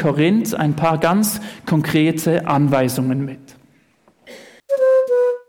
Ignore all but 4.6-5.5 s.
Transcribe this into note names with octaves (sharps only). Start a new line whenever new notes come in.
C#5
C5
B4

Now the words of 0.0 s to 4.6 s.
Korinth ein paar ganz konkrete Anweisungen mit.